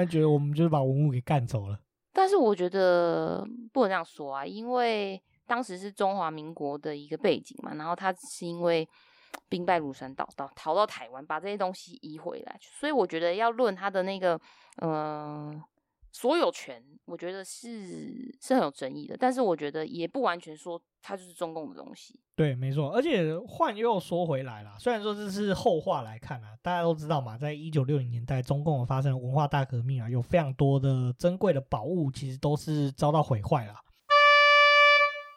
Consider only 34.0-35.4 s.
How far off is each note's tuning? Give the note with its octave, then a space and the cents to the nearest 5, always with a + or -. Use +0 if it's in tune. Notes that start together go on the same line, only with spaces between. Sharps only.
D5 -15